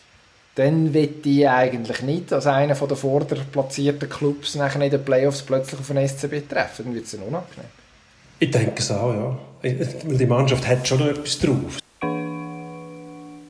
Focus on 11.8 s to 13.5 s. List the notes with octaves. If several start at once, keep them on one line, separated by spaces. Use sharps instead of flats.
E3 D4 B4 F#5 C#6 D7